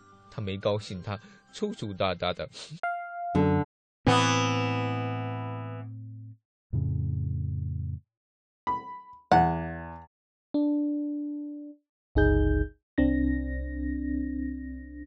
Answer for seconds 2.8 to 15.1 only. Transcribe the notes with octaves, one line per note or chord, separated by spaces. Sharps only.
F5
F#2 D3
A2 E3 B3 C4
F2 A2 C#3
B5
E2 F#5
D4
G1 C#2 D#4 G#4 G6
C2 C4 D4 A#6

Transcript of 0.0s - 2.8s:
他没高兴，他抽抽搭搭的，